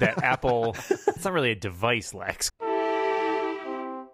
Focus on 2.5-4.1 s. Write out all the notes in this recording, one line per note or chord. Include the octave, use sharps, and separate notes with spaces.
E4 G4 A4
C4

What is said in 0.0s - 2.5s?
that Apple it's not really a device, Lex.